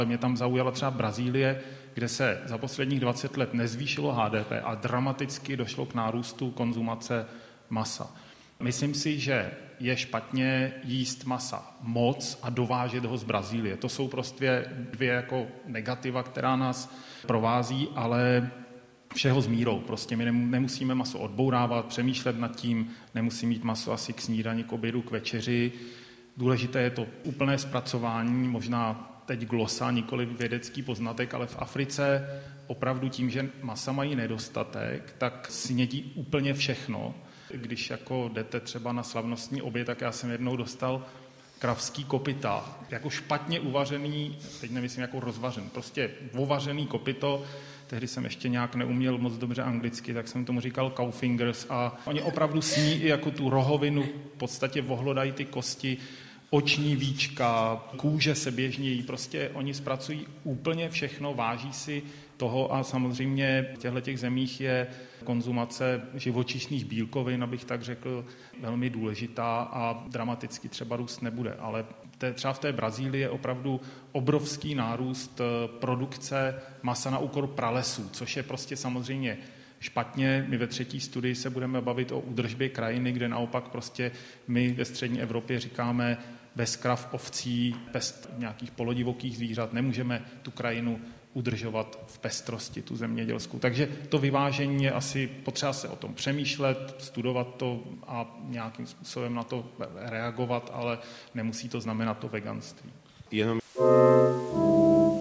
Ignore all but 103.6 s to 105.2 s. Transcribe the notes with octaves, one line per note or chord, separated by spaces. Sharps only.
C3 B3 F#4 A4 C5 D#5
D2 G#2 G3 E4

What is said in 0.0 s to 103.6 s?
mě tam zaujala třeba Brazílie, kde se za posledních 20 let nezvýšilo HDP a dramaticky došlo k nárůstu konzumace masa. Myslím si, že je špatně jíst masa moc a dovážet ho z Brazílie. To jsou prostě dvě jako negativa, která nás provází, ale všeho s mírou. Prostě my nemusíme maso odbourávat, přemýšlet nad tím, nemusí mít maso asi k snídani, k obědu, k večeři. Důležité je to úplné zpracování, možná teď glosa, nikoli vědecký poznatek, ale v Africe opravdu tím, že masa mají nedostatek, tak snědí úplně všechno. Když jako jdete třeba na slavnostní oběd, tak já jsem jednou dostal kravský kopita, jako špatně uvařený, teď nemyslím jako rozvařen, prostě uvařený kopito, tehdy jsem ještě nějak neuměl moc dobře anglicky, tak jsem tomu říkal cow fingers a oni opravdu sní i jako tu rohovinu, v podstatě vohlodají ty kosti, oční víčka, kůže se běžně jí, prostě oni zpracují úplně všechno, váží si toho a samozřejmě v těchto těch zemích je konzumace živočišných bílkovin, abych tak řekl, velmi důležitá a dramaticky třeba růst nebude. Ale třeba v té Brazílii je opravdu obrovský nárůst eh, produkce masa na úkor pralesů, což je prostě samozřejmě špatně. My ve třetí studii se budeme bavit o údržbě krajiny, kde naopak prostě my ve střední Evropě říkáme bez krav, ovcí, bez nějakých polodivokých zvířat nemůžeme tu krajinu udržovat v pestrosti tu zemědělskou. Takže to vyvážení je asi potřeba se o tom přemýšlet, studovat to a nějakým způsobem na to reagovat, ale nemusí to znamenat to veganství. Jenom